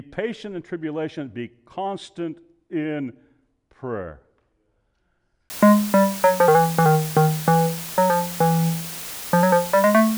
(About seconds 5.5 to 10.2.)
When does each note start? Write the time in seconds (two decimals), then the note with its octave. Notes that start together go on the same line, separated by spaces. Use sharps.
5.63 G#3
5.94 G3
6.24 F#3
6.40 F3
6.48 D#3
6.55 E3
6.78 E3
6.86 D#3
7.17 D#3
7.48 E3
7.98 F#3
8.10 F3
8.40 E3
9.33 F3
9.43 F#3
9.52 F3
9.73 G3
9.84 G#3
9.95 A3